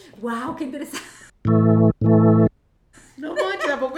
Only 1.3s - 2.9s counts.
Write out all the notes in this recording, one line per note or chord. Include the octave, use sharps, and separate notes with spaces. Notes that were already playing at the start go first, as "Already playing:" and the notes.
A2 E3 A3
A2 E3 A3